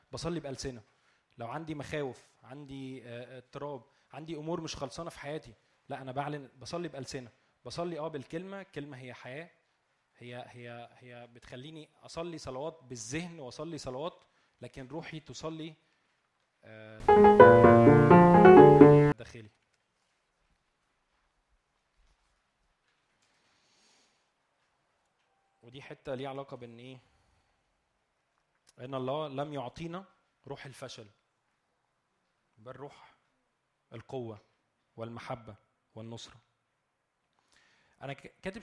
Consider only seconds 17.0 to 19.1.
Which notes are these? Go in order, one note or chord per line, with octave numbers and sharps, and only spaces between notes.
G#4
G#3
G#4
A#2 B4
A#2
D3
F3
G#3 G#4
F#4
D3 G#4
D3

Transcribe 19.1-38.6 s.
داخلي. ودي حتة ليها علاقة بإن إيه؟ إن الله لم يعطينا روح الفشل بل روح القوة والمحبة والنصرة. أنا ك- كاتب